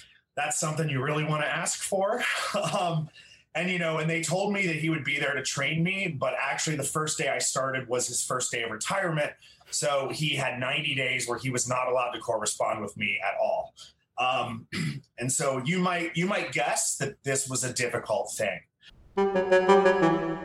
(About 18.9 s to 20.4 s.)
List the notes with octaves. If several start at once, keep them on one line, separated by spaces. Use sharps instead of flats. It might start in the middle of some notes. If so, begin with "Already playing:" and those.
G3
F#3
F#3
G3
F#3
E3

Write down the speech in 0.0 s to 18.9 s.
That's something you really want to ask for. um, and you know, and they told me that he would be there to train me, but actually, the first day I started was his first day of retirement. So he had 90 days where he was not allowed to correspond with me at all. Um, and so you might you might guess that this was a difficult thing.